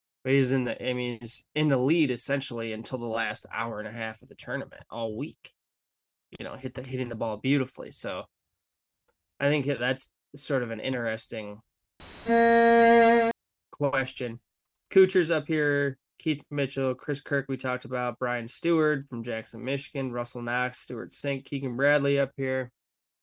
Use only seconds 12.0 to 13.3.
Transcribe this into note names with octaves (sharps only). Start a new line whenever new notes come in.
A#3